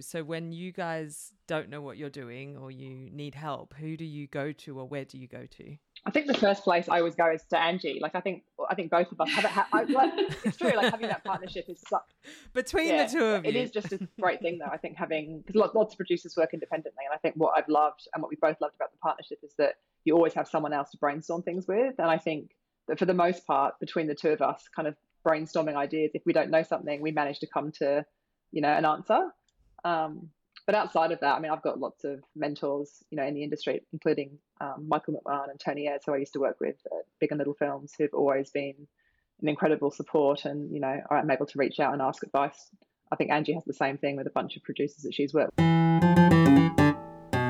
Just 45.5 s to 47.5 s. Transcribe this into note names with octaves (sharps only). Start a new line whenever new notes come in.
E3
F3
F3
E3
C#3
E3
D3
B2